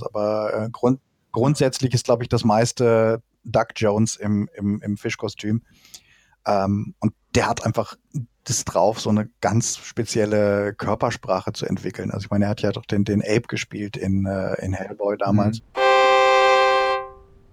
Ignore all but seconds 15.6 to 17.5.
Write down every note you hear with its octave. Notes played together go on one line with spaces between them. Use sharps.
G4 C5